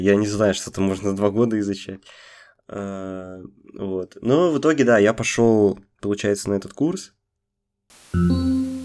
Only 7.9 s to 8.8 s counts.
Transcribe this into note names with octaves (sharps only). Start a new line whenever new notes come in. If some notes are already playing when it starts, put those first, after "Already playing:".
F2
C4